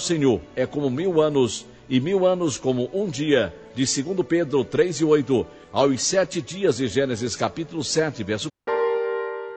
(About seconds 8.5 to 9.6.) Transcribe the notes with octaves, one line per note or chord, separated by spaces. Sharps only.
G4 A#4 D5 A5 C6